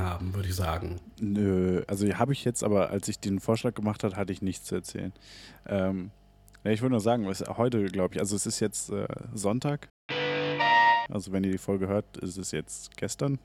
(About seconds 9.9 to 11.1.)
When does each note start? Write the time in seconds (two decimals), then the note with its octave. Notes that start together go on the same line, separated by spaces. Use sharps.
10.10 D3 B4
10.60 D5 F5 A#5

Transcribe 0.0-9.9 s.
haben, würde ich sagen. Nö, also habe ich jetzt, aber als ich den Vorschlag gemacht habe, hatte ich nichts zu erzählen. Ähm, ja, ich würde nur sagen, ist heute, glaube ich, also es ist jetzt äh, Sonntag,